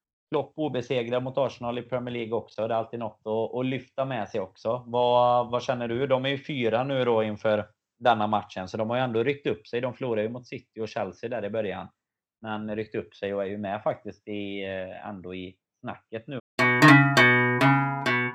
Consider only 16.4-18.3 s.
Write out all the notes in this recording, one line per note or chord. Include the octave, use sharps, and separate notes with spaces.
B2
D#3
C#3
B2
C#3
B2